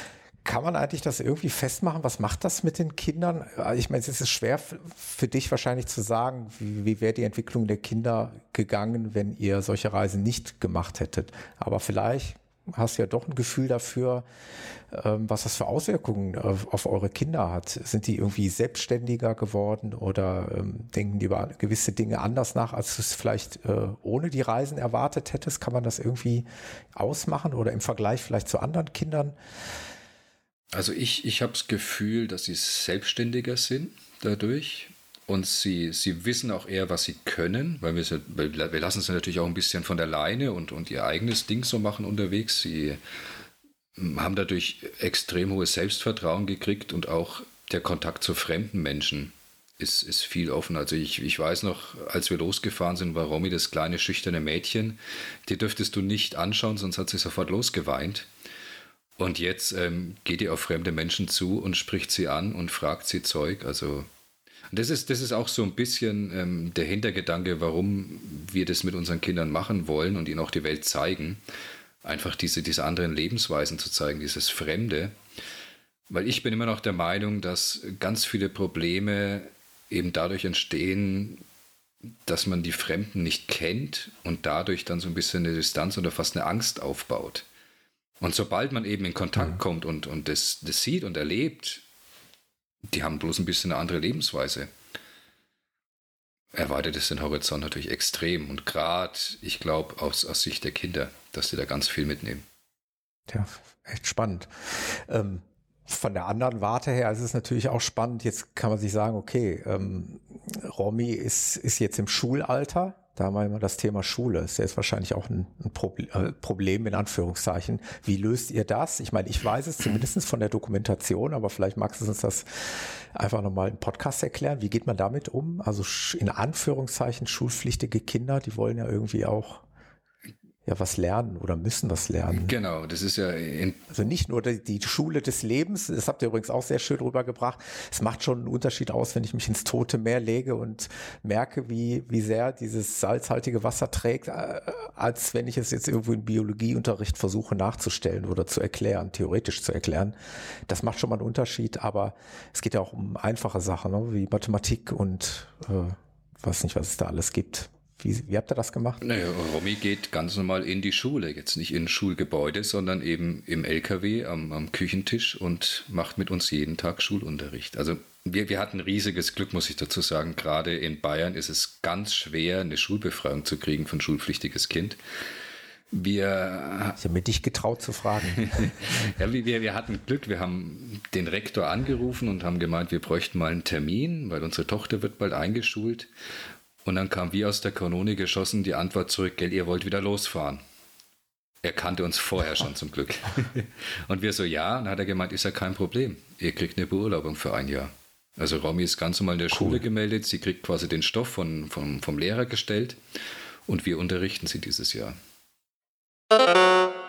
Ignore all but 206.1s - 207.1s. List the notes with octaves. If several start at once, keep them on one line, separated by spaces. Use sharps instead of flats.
A3
C4
F3
F#3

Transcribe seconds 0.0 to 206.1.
Kann man eigentlich das irgendwie festmachen? Was macht das mit den Kindern? Ich meine, es ist schwer für dich wahrscheinlich zu sagen, wie, wie wäre die Entwicklung der Kinder gegangen, wenn ihr solche Reisen nicht gemacht hättet. Aber vielleicht hast ja doch ein Gefühl dafür, ähm, was das für Auswirkungen auf, auf, eure Kinder hat. Sind die irgendwie selbstständiger geworden oder ähm, denken die über gewisse Dinge anders nach, als du es vielleicht äh, ohne die Reisen erwartet hättest? Kann man das irgendwie ausmachen oder im Vergleich vielleicht zu anderen Kindern? Also ich, ich habe das Gefühl, dass sie selbstständiger sind dadurch und sie, sie wissen auch eher, was sie können, weil wir, sie, wir lassen sie natürlich auch ein bisschen von der Leine und, und ihr eigenes Ding so machen unterwegs. Sie haben dadurch extrem hohes Selbstvertrauen gekriegt und auch der Kontakt zu fremden Menschen ist, ist viel offen. Also ich, ich weiß noch, als wir losgefahren sind, war Romy das kleine schüchterne Mädchen. Die dürftest du nicht anschauen, sonst hat sie sofort losgeweint. Und jetzt ähm, geht ihr auf fremde Menschen zu und spricht sie an und fragt sie Zeug. Also das ist, das ist auch so ein bisschen ähm, der Hintergedanke, warum wir das mit unseren Kindern machen wollen und ihnen auch die Welt zeigen. Einfach diese, diese anderen Lebensweisen zu zeigen, dieses Fremde. Weil ich bin immer noch der Meinung, dass ganz viele Probleme eben dadurch entstehen, dass man die Fremden nicht kennt und dadurch dann so ein bisschen eine Distanz oder fast eine Angst aufbaut. Und sobald man eben in Kontakt mhm. kommt und, und das, das sieht und erlebt, die haben bloß ein bisschen eine andere Lebensweise. Erweitert es den Horizont natürlich extrem. Und gerade, ich glaube, aus, aus Sicht der Kinder, dass sie da ganz viel mitnehmen. Ja, echt spannend. Ähm, von der anderen Warte her ist es natürlich auch spannend. Jetzt kann man sich sagen, okay, ähm, Romy ist, ist jetzt im Schulalter. Da haben wir immer das Thema Schule. Ist jetzt wahrscheinlich auch ein, ein Problem, äh, Problem in Anführungszeichen. Wie löst ihr das? Ich meine, ich weiß es zumindest von der Dokumentation, aber vielleicht magst du uns das einfach nochmal im Podcast erklären. Wie geht man damit um? Also in Anführungszeichen schulpflichtige Kinder, die wollen ja irgendwie auch ja was lernen oder müssen was lernen. Genau, das ist ja also nicht nur die, die, Schule des Lebens, das habt ihr übrigens auch sehr schön rübergebracht. Es macht schon einen Unterschied aus, wenn ich mich ins tote Meer lege und merke, wie wie sehr dieses salzhaltige Wasser trägt, äh, als wenn ich es jetzt irgendwo im Biologieunterricht versuche nachzustellen oder zu erklären, theoretisch zu erklären. Das macht schon mal einen Unterschied, aber es geht ja auch um einfache Sachen, ne, wie Mathematik und äh, weiß nicht, was es da alles gibt. Wie, wie habt ihr das gemacht? Naja, Romy geht ganz normal in die Schule, jetzt nicht in Schulgebäude, sondern eben im LKW am, am Küchentisch und macht mit uns jeden Tag Schulunterricht. Also wir, wir hatten riesiges Glück, muss ich dazu sagen. Gerade in Bayern ist es ganz schwer, eine Schulbefreiung zu kriegen für ein schulpflichtiges Kind. Wir. Ich habe mir dich getraut zu fragen. ja, wir, wir hatten Glück. Wir haben den Rektor angerufen und haben gemeint, wir bräuchten mal einen Termin, weil unsere Tochter wird bald eingeschult. Und dann kam wie aus der Kanone geschossen die Antwort zurück, gell, ihr wollt wieder losfahren. Er kannte uns vorher schon zum Glück. Und wir so, ja, und dann hat er gemeint, ist ja kein Problem. Ihr kriegt eine Beurlaubung für ein Jahr. Also Romy ist ganz normal in der cool. Schule gemeldet, sie kriegt quasi den Stoff von, von, vom Lehrer gestellt und wir unterrichten sie dieses Jahr.